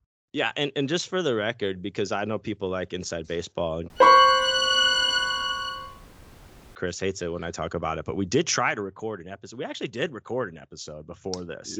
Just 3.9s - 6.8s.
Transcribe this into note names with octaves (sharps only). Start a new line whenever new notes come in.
C5 B5 C#6 F#6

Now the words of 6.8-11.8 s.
Chris hates it when I talk about it, but we did try to record an episode. We actually did record an episode before this.